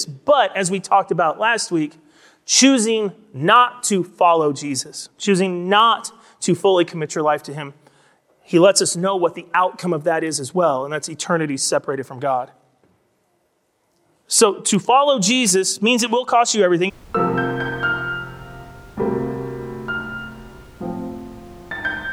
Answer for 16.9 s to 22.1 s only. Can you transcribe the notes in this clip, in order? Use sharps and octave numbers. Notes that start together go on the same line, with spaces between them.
C3 F3 A#3 E6
G6
G6
F6
D2 C3 G3 A#3
F6
A2 F3 C4
A6
G6